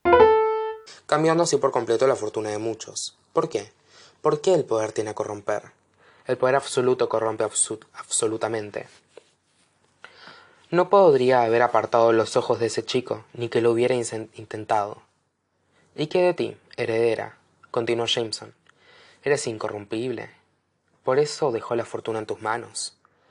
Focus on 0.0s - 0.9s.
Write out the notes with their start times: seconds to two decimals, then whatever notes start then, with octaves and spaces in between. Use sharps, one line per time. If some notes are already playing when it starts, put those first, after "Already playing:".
0.05 F4
0.13 B4
0.20 A4